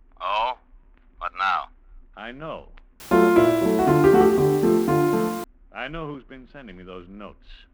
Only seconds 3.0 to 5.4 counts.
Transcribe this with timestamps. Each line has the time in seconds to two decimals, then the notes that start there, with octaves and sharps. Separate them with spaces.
3.11 F#3 A3 F4
3.36 A#2 E4
3.61 F#3 A3
3.79 F#4
3.87 D3 F4
4.04 G4
4.12 F3 A3 F#4
4.21 G4
4.37 D3 G4
4.63 F3 A3
4.88 D3 F4
5.13 F3 A3